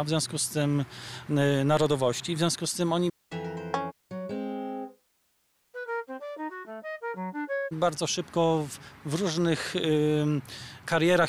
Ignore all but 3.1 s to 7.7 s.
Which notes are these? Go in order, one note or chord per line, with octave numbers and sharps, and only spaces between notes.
F2 E3 E5
A#4
C5
C#4
F#3
G#3 C4
B4
A#4
C4
D5
D#4
F#4
A3
D#5
A#4
F#3
D4
C#5